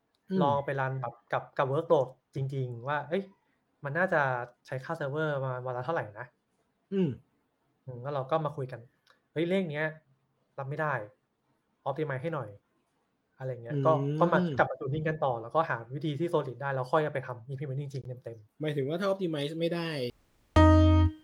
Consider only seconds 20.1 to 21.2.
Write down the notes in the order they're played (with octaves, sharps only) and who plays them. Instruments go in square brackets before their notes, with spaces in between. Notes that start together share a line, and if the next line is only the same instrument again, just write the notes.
[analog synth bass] F2 [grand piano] D#4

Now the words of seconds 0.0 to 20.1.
อืมลองไปรันแบบกับกับ workload จริง ๆ ว่า เอ้ย มันน่าจะใช้ค่าเซิร์ฟเวอร์ประมาณวันละเท่าไหร่นะอืมอืมแล้วเราก็มาคุยกันเฮ้ยเลขเนี้ยรับไม่ได้ ออ t ติม e ให้หน่อย อะไรเงี้ยก็อืมก็มากลับมา tuning กันต่อ แล้วก็หาวิธีที่ solid ได้แล้วค่อยเอาไปทำ implement จริงๆเต็มหมายถึงว่าถ้า optimize ไม่ได้